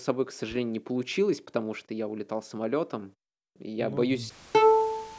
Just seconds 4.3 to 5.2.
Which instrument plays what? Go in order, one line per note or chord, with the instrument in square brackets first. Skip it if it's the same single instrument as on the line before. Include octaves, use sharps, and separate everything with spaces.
[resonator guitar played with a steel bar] A4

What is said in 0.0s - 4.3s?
собой, к сожалению, не получилось, потому что я улетал самолетом. Я Ну боюсь